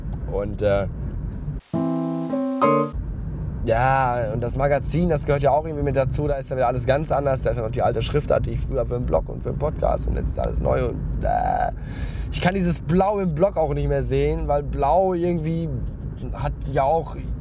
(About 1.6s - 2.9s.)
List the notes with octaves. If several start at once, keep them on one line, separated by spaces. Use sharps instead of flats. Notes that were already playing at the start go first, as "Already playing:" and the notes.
E3 C4
C4 C#5
D3 A#3 C#5 C6 D#6